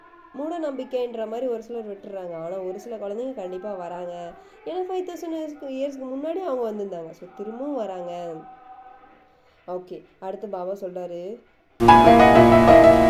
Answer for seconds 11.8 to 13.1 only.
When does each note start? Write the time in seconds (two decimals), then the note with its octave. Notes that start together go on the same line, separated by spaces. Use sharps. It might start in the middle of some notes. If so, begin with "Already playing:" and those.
Already playing: A#2
11.88 G#5 B5
12.04 A#3 E4
12.19 D#5 F#5
12.35 A#2 E5
12.52 E5
12.67 A#3 D#5
12.70 E4
12.84 E5